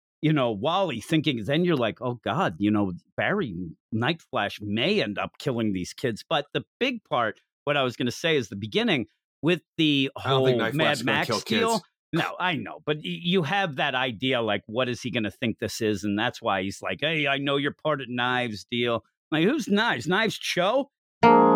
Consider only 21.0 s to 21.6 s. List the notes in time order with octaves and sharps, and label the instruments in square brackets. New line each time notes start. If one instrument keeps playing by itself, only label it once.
[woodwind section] F3 G#3 D4 G#4 [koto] A#3